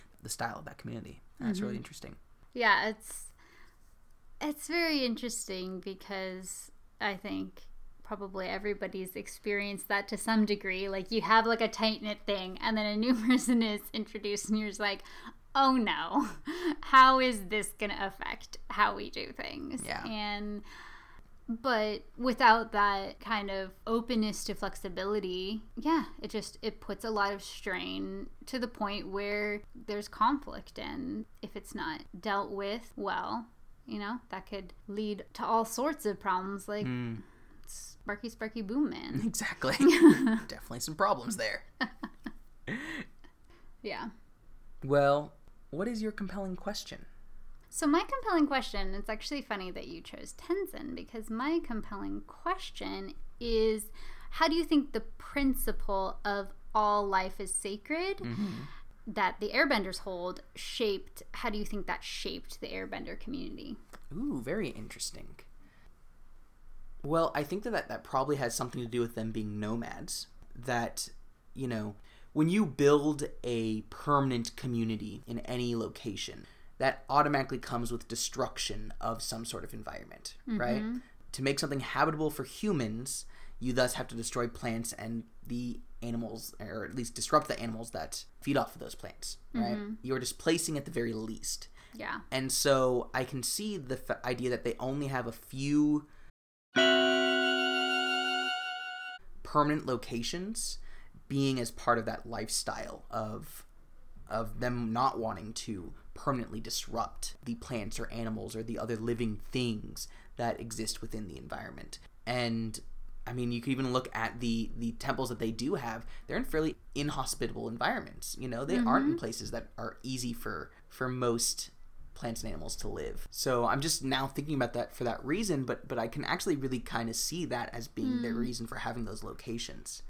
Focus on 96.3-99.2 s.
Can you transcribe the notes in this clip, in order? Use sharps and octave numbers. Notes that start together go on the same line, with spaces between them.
C4 F#4 E5 F#5 F6 F#6 F#7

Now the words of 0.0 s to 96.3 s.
the style of that community. That's really mm-hmm. interesting. Yeah, it's it's very interesting because I think probably everybody's experienced that to some degree. Like you have like a tight knit thing, and then a new person is introduced, and you're just like, "Oh no, how is this gonna affect how we do things?" Yeah. and but without that kind of openness to flexibility yeah it just it puts a lot of strain to the point where there's conflict. And if it's not dealt with well you know that could lead to all sorts of problems like hmm. sparky sparky boom man. Exactly. Definitely some problems there. Yeah. Well what is your compelling question So my compelling question, it's actually funny that you chose Tenzin because my compelling question is how do you think the principle of all life is sacred mm-hmm. that the airbenders hold shaped how do you think that shaped the airbender community? Ooh, very interesting. Well, I think that, that that probably has something to do with them being nomads. That, you know, when you build a permanent community in any location, that automatically comes with destruction of some sort of environment, right? Mm-hmm. To make something habitable for humans, you thus have to destroy plants and the animals, or at least disrupt the animals that feed off of those plants, right? Mm-hmm. You're displacing at the very least. Yeah. And so I can see the f- idea that they only have a few